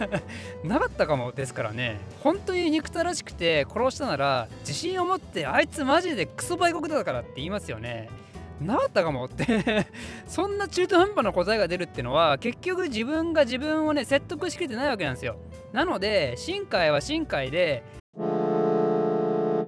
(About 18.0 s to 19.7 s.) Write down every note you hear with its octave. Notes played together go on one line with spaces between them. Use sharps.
D3 F3 G#3 A3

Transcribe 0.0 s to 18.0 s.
なかったかも。ですからね。本当に憎たらしくて殺したなら自信を持ってあいつマジでクソ売国だからって言いますよね。なかったかもって。そんな中途半端な答えが出るってのは結局自分が自分をね説得しきれてないわけなんですよ。なので新海は新海で